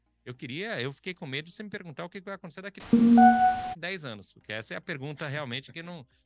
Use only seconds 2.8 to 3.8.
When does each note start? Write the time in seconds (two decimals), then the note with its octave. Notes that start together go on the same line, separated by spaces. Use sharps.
2.93 A#3
3.18 F#5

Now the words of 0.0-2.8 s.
Eu queria, eu fiquei com medo de você me perguntar o que vai acontecer daqui